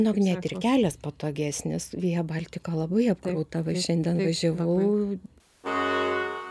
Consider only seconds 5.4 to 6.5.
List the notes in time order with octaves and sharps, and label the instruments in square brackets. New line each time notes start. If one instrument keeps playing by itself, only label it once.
[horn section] F#2 G#3 F#4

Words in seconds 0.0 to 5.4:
Žinok, net sako. ir kelias patogesnis. Vija Baltika labai apkrauta, va šiandien taip, važiavau labai.